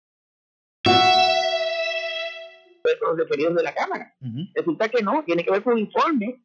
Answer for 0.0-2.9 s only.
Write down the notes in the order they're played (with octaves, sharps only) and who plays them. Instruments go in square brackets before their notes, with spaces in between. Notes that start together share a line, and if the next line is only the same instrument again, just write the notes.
[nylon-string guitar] F#4 [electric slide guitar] E5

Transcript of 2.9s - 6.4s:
ver con los referidos de la Cámara. Resulta que no, tiene que ver con un informe,